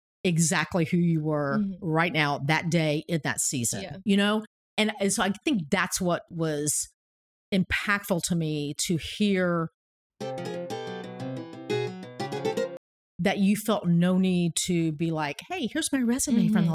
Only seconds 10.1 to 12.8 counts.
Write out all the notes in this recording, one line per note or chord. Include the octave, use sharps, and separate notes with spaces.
C3 G4 A4
F3
G#4 A#4
C3
B2 G4 A4
F#3
B2
C3
E3
C3
B2 F#4 G#4
F#3
B2
C#3 F4 G4
F#4 G#4
F3
G4 A4
C#3 A#4 C5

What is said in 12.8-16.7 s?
that you felt no need to be like, hey, here's my resume from the Mhm.